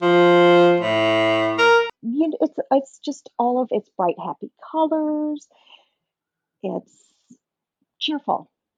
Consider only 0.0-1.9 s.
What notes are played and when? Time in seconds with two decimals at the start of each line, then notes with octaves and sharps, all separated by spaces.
0.02 F3
0.80 A2
1.58 A#4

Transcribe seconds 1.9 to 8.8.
you know, it's it's just all of its bright, happy colors. It's cheerful.